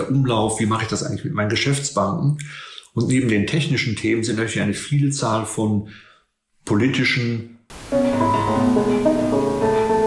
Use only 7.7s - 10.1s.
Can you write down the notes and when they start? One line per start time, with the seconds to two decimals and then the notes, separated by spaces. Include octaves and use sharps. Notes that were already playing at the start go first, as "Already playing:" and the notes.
7.92 B2 C#4
8.13 G#2
8.20 E4
8.34 G#2
8.48 A2
8.55 B2
8.76 B2 G#3
9.05 D#4
9.19 A2
9.32 C#3
9.61 A2 A3
9.89 A3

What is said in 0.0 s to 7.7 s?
der Umlauf, wie mache ich das eigentlich mit meinen Geschäftsbanken. Und neben den technischen Themen sind natürlich eine Vielzahl von politischen